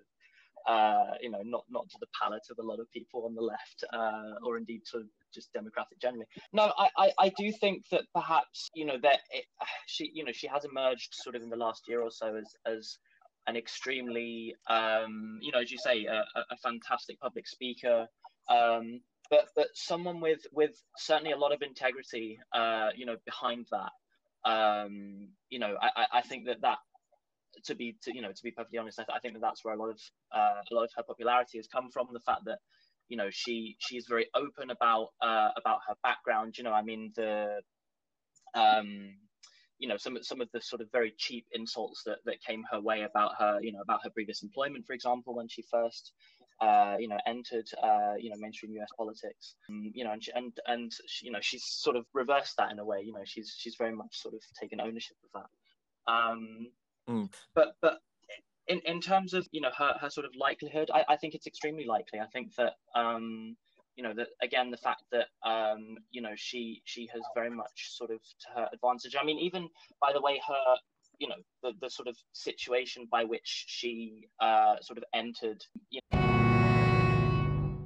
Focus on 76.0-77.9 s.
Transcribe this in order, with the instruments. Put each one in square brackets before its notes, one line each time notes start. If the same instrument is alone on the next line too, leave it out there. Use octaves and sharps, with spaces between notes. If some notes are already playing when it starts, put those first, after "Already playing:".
[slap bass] G1 C2 [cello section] A#2 E3 [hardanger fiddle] F#4